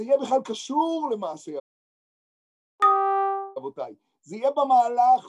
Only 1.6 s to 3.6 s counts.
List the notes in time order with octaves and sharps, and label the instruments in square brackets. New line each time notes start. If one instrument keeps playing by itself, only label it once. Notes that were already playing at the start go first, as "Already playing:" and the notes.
[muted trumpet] G4 [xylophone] D#6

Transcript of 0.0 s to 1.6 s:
יהיה בכלל קשור למעשי